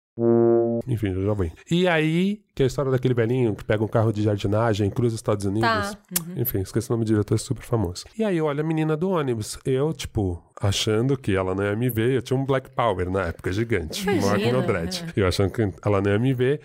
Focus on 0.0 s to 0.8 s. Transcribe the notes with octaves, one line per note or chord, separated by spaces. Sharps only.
A#2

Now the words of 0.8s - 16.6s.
Enfim, já vem. E aí, que é a história daquele velhinho que pega um carro de jardinagem, cruza os Estados Unidos. Tá. Enfim, esqueci o nome do diretor, é super famoso. E aí, olha a menina do ônibus. Eu, tipo, achando que ela não ia me ver. Eu tinha um Black Power na época, gigante. Maior que meu dread. Eu achando que ela não ia me ver.